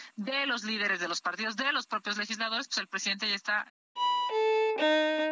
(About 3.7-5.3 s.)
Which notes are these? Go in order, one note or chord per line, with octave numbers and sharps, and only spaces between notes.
B5
A4
D#4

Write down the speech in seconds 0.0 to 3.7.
de los líderes de los partidos, de los propios legisladores, pues el presidente ya está